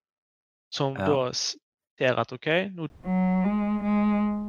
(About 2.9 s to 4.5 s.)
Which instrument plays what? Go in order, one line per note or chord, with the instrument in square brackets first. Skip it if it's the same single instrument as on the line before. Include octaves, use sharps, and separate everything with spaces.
[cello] F#3
G#3
G#3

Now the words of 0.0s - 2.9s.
som Ja. da ser at OK, nå